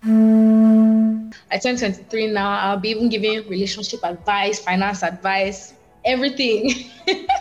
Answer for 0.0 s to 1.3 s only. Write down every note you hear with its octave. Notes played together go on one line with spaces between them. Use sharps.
A3